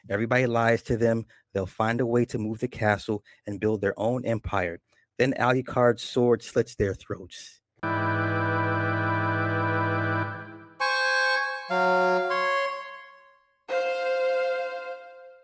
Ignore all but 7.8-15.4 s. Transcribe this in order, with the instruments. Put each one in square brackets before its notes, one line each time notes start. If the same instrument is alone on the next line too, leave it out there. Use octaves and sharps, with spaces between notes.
[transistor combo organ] G#2 E3 E4 B4 D5 G5
[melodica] C5 G#5 C#6
F#3 F5
C#5 C6
[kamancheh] C5 F5